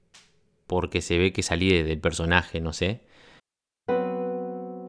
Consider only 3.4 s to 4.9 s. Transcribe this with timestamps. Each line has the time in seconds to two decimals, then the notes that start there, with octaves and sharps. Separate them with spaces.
3.88 F#3 B3 C4 B4 F#5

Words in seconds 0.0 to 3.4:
porque se ve que salí del personaje, no sé,